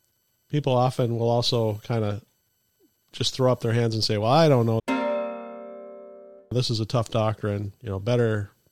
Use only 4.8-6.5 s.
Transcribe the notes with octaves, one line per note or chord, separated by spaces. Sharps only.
G3 A#3 C4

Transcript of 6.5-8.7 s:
This is a tough doctrine. You know, better